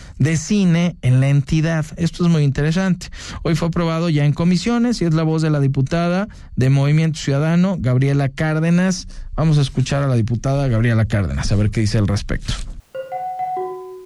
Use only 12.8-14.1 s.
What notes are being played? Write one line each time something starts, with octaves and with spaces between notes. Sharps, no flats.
C5
F#5
F#5
F#4